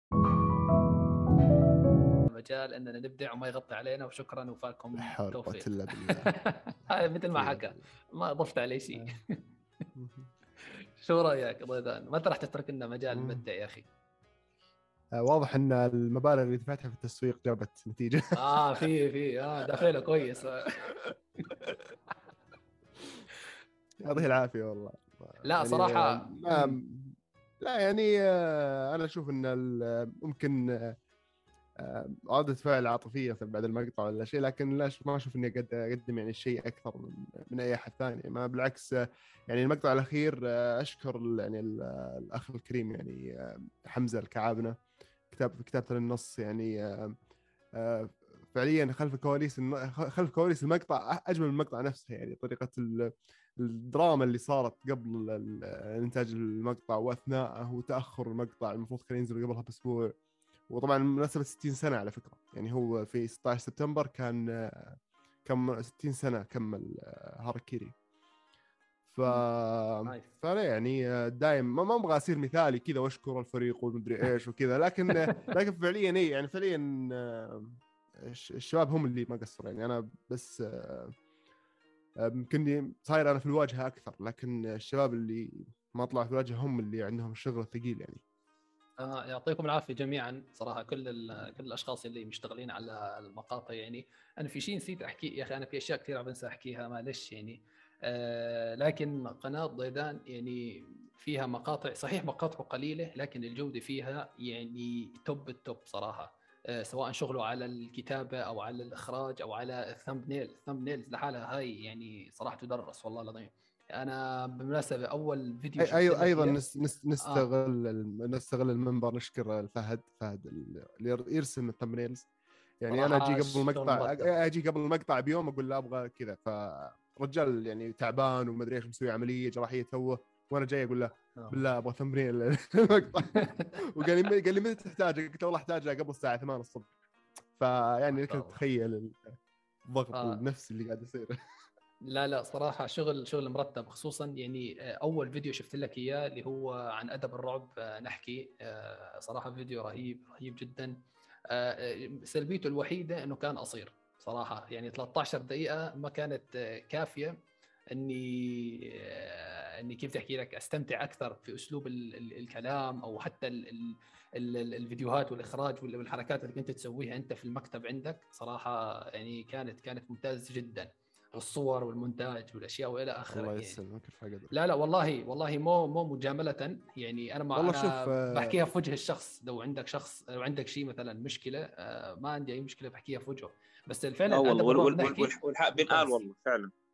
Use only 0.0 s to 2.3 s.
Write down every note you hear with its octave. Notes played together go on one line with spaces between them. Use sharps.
F#1 E2 B2 G#3 C#6
D6
C#6
B5
F#1 E2 B2 G#3 E5
E1 E2 C#3 E3 F#5
E5
D5
E5
E1 E2 C#3 E3 C#5
E4